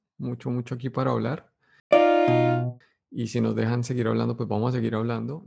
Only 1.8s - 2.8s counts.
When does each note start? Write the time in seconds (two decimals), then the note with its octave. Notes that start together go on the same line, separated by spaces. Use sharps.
1.92 D#4 F4 D5
2.28 B2